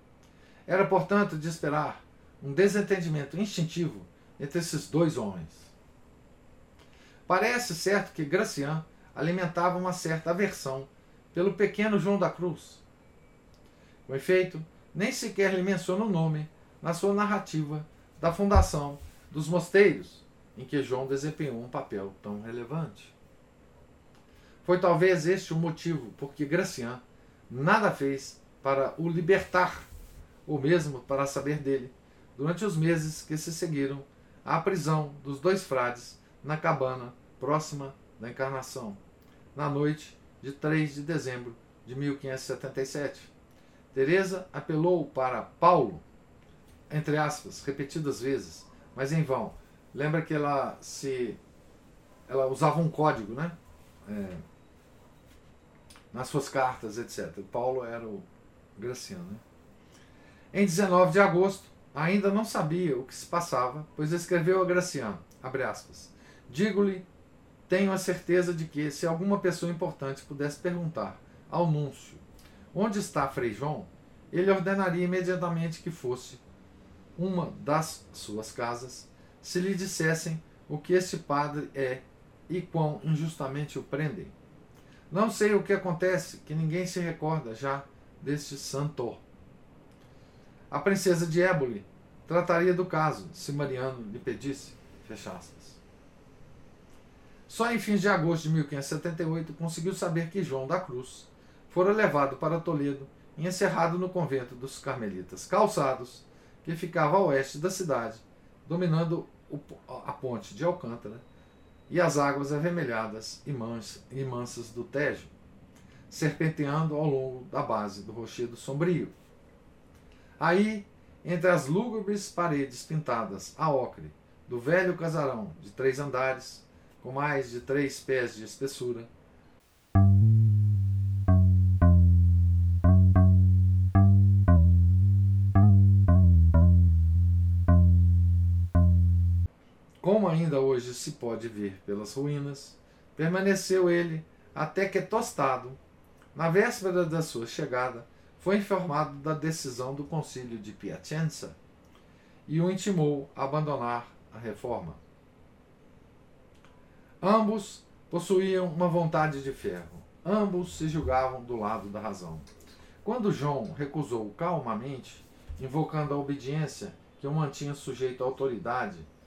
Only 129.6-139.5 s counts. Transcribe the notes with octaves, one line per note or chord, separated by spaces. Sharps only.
G2
A2
G#2
G2
F#2
F2
F2
F#2
F#2
G2
F2
E2
F2
F#2
G2
G2
G#2
G2
F2
F#2
F2
E2
E2
F2
E2
F2
F2
F2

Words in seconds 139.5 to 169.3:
como ainda hoje se pode ver pelas ruínas, permaneceu ele até que, tostado, na véspera da sua chegada, foi informado da decisão do concílio de Piacenza e o intimou a abandonar a reforma. Ambos possuíam uma vontade de ferro. Ambos se julgavam do lado da razão. Quando João recusou calmamente, invocando a obediência que o mantinha sujeito à autoridade